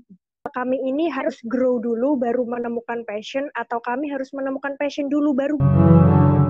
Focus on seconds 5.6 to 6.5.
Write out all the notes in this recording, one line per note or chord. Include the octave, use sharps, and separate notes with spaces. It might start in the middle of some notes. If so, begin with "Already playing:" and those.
Already playing: F#2 C#3
E3
D3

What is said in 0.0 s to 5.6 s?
kami ini harus grow dulu baru menemukan passion atau kami harus menemukan passion dulu baru